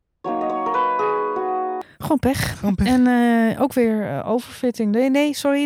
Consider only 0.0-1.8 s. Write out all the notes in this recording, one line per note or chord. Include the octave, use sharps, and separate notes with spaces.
F#3 A#3 D#4 C#5
D#5
C#5
A#4
B4
G#4
F#4